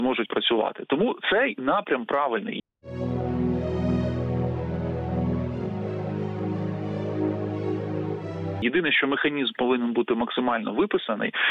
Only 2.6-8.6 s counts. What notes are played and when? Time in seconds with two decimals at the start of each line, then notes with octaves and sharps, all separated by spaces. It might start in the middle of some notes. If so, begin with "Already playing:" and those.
2.81 E2 B2 F#3 C#5
3.47 D#5
5.46 G#2 D#3 F#3 F5
5.79 E5
6.13 D#5
6.46 D5
6.79 D5
7.46 C#5
8.12 G2 E3 G3 E5